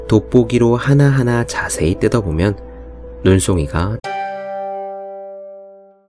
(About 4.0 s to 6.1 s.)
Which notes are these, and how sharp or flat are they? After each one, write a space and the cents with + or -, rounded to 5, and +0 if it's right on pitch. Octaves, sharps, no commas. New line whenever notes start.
G3 +0 G5 +0